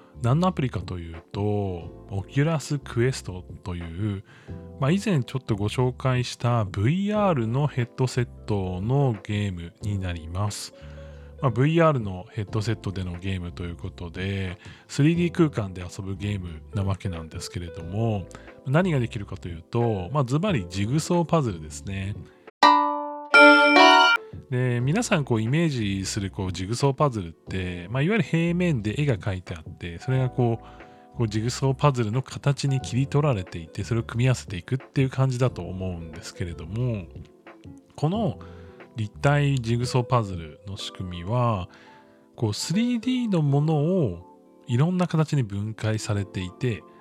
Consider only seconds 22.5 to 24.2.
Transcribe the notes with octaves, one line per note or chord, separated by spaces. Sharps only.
D4 A#5 B5
D4 A4 F6 D7
E4 F#4 A#5 F#6